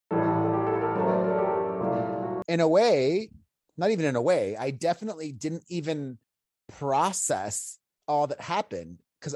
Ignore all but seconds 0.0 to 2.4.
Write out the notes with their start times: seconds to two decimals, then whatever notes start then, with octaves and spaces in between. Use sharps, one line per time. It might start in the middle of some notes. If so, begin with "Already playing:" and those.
0.11 A1 A2 G3 A4
0.44 A4
0.53 G4
0.67 A4
0.81 A#4
0.95 F#2 F#3 A3 A5
1.03 C5
1.09 D5
1.24 A#4
1.31 A4
1.38 G4
1.80 C2 A#2 A3
2.22 F#4